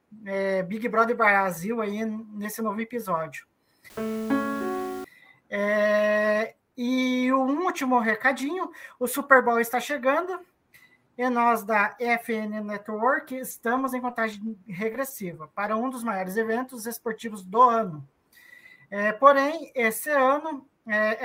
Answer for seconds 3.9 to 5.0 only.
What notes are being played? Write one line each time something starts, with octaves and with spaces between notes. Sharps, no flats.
A3
C#4
F#4